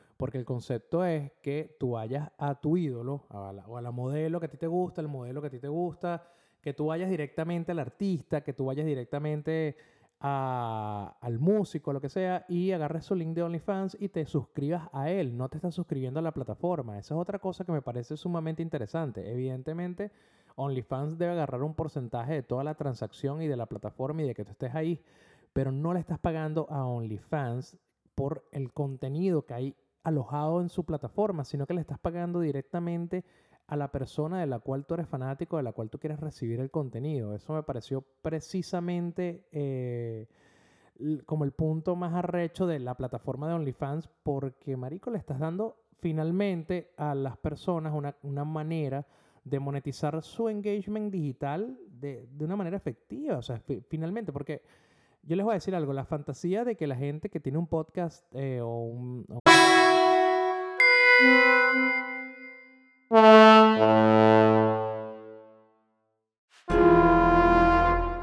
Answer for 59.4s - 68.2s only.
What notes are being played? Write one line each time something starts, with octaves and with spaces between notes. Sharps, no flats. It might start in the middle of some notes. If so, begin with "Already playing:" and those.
E4 F#4
B4 C7
C4
A3
A2
E1 F3 E4 F4 G#4 E5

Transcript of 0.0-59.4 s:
porque el concepto es que tú vayas a tu ídolo, a la, o a la modelo que a ti te gusta, el modelo que a ti te gusta, que tú vayas directamente al artista, que tú vayas directamente al músico, lo que sea, y agarres su link de OnlyFans y te suscribas a él. No te estás suscribiendo a la plataforma. Esa es otra cosa que me parece sumamente interesante. Evidentemente OnlyFans debe agarrar un porcentaje de toda la transacción y de la plataforma y de que tú estés ahí, pero no le estás pagando a OnlyFans por el contenido que hay alojado en su plataforma, sino que le estás pagando directamente a la persona de la cual tú eres fanático, de la cual tú quieres recibir el contenido. Eso me pareció precisamente eh, como el punto más arrecho de la plataforma de OnlyFans, porque, Marico, le estás dando finalmente a las personas una, una manera de monetizar su engagement digital de, una manera efectiva. O sea, finalmente, porque yo les voy a decir algo, la fantasía de que la gente que tiene un podcast eh, o, un,